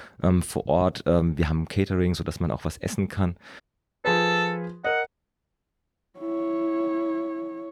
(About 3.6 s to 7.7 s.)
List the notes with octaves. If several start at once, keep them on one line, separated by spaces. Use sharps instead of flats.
F3 G#4 A4 B4
A#4 D#5 F#5
E4 C#5